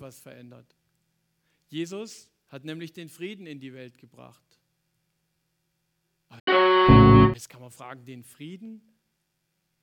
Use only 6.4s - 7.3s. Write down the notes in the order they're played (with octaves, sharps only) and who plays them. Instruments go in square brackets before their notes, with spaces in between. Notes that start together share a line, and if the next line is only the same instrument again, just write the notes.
[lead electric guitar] F#4 C#5
[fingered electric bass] A#1 A2 C#3